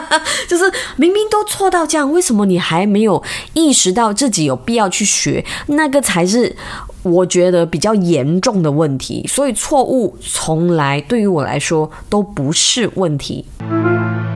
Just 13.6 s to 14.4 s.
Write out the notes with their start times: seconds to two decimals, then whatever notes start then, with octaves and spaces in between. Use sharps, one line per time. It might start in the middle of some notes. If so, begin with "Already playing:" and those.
Already playing: A2 E3 A3
13.70 E4
13.83 F4